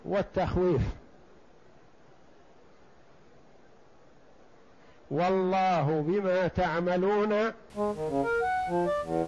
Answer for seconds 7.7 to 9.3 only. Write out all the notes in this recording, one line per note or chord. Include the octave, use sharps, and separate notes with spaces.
G#3
D#3
C#3
A#4
F#5
F3
D5
E2